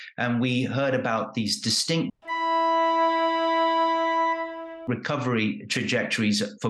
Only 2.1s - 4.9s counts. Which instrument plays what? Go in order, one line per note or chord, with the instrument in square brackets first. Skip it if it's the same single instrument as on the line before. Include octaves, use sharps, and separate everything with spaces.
[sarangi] E4 [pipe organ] B5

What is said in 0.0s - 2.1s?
and we heard about these distinct